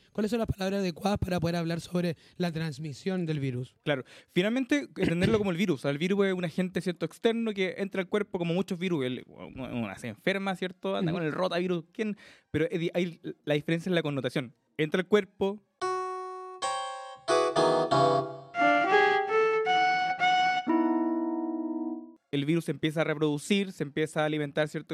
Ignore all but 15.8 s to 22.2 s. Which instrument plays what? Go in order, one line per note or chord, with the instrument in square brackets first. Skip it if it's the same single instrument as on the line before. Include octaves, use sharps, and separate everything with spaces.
[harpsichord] F#4
C5 C#5 G5 A#5
E4 F#4 G#4 B4 F#5 D6
D#3 E3 F#3 B3 G#4
G2 C#3 E3 C4 C#4
[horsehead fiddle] D4 F5
G4 G#4
A4
F#5
F#5
[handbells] B3 D#4 E4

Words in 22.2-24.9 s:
el virus se empieza a reproducir, se empieza a alimentar, ¿cierto?